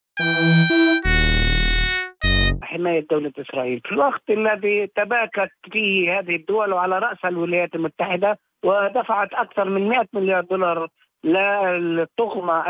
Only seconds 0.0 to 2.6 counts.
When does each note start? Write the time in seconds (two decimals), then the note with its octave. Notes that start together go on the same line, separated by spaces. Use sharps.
0.20 E3 G5
0.70 E4
1.05 D#1 F#4
2.23 F#1 D#5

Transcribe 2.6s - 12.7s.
حماية دولة إسرائيل. في الوقت الذي تباكت فيه هذه الدول وعلى رأسها الولايات المتحدة ودفعت أكثر من 100 مليار دولار للطغمة